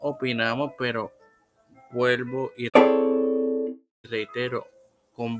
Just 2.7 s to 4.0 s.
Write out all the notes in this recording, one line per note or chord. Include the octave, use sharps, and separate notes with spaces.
C4 E4 G#4 A4 C#5 D5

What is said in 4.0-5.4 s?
reitero, con